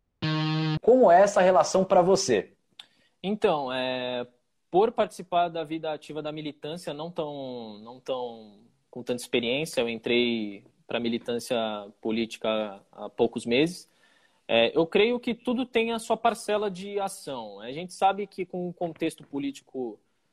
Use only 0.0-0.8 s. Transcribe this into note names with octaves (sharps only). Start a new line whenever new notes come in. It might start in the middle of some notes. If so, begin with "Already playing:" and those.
D#3